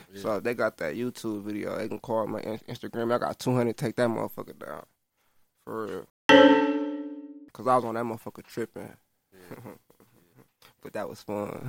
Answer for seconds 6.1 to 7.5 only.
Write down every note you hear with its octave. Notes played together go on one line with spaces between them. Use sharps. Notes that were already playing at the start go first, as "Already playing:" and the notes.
C#4 D4 A4 C5 C#5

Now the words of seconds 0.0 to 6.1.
Yeah. So if they got that YouTube video, they can call my in- Instagram. I got two hundred, take that motherfucker down. For real.